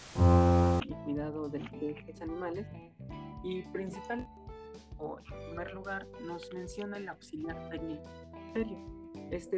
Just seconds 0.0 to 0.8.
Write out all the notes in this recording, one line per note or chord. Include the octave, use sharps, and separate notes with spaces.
F2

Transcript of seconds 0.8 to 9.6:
y cuidado de, los animales y principal o en primer lugar nos menciona el auxiliar técnico este